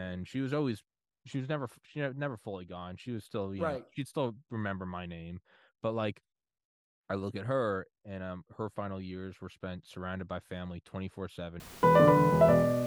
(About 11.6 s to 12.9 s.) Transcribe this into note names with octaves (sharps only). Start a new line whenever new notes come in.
E1 B4
D3 D5
B4
E1
E1
E5
B2 D5